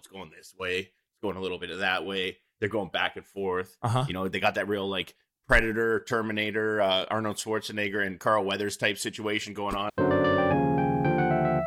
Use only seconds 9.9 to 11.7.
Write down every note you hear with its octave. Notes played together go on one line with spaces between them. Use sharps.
G1 F#2 D3 F#3 C5
D5
D5
G5
D#2 C#3 F3 G#5
G5
D#2 D3 F3 G5
F#5
E5
E5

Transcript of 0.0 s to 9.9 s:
It's going this way, it's going a little bit of that way. They're going back and forth. Uh-huh. You know, they got that real like Predator, Terminator, uh, Arnold Schwarzenegger, and Carl Weathers type situation going on.